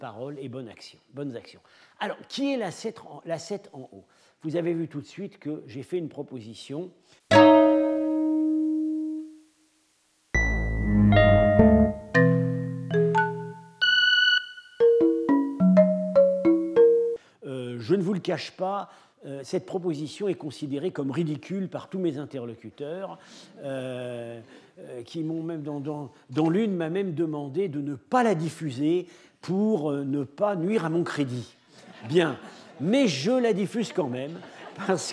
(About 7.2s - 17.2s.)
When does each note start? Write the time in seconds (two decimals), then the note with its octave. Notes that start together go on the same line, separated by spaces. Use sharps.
7.31 D#4 C#5 E5
10.35 A1 B6
10.79 G#2
11.12 F1 D#5 F5
11.59 D2 A3
12.14 B2 E3 C4 B4 A6 A#6
12.91 E3 G#4
13.15 A5 F#6
13.82 F#6
14.80 A#4
15.01 E4
15.29 C#4
15.60 F#3
15.77 D#5
16.16 C#5
16.45 E4
16.76 A#4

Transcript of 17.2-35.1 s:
Euh, je ne vous le cache pas, cette proposition est considérée comme ridicule par tous mes interlocuteurs, euh, euh, qui m'ont même, dans, l'une m'a même demandé de ne pas la diffuser pour ne pas nuire à mon crédit. Bien, mais je la diffuse quand même parce